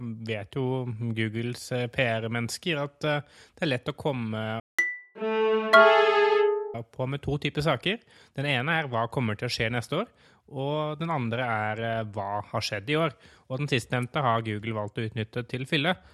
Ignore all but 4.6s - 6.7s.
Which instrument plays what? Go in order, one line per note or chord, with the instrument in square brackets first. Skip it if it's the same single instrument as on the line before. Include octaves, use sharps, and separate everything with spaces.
[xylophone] B6
[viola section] A3
[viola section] G#4 A4 [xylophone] E5 C#6 F6